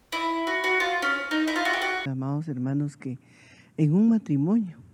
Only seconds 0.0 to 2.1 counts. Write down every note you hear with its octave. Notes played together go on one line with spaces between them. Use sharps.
E4
F#4
F#4
F4
C#4
D#4
E4
F4
F#4
G4
F#4